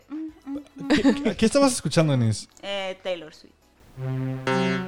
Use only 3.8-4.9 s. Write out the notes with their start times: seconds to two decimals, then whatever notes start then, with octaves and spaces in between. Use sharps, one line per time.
3.95 C3
4.47 C3 F#3